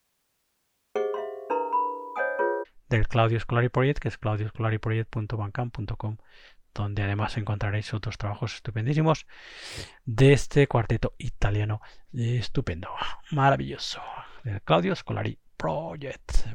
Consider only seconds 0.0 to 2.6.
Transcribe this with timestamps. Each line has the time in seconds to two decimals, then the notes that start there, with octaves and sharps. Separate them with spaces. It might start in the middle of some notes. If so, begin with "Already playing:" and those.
0.95 G4 G#4 C5 D#5 F#5 C#6
1.14 E5 F5 C6
1.50 D4 E4 A#4 B4 A#5 C6
1.73 B5
2.16 C5 C#5 D#5 F#5 G#5 D#6
2.39 F4 G#4 B4 C#5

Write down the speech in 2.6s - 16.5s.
del Claudio Scolari Project, que es claudioscolariproject.bandcamp.com, donde además encontraréis otros trabajos estupendísimos de este cuarteto italiano estupendo, maravilloso, del Claudio Scolari Project.